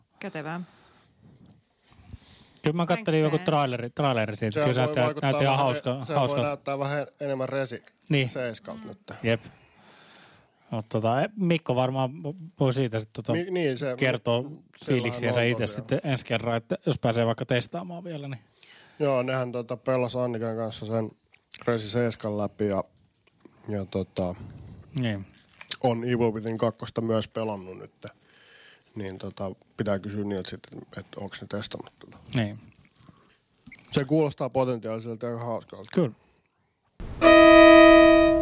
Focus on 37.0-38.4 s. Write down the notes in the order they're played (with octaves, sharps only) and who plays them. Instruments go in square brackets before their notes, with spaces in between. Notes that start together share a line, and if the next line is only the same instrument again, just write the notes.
[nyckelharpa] E4 D#5